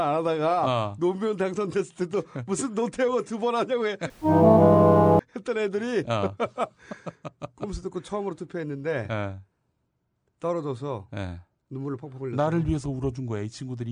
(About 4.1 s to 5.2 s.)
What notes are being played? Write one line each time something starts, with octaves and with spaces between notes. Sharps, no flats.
G2 E3 D#4
A3
G#3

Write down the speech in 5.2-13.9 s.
했던 애들이 어. 꼼수 듣고 처음으로 투표했는데 예, 떨어져서 예. 눈물을 펑펑 흘렸어. 나를 위해서 울어준 거야. 이 친구들이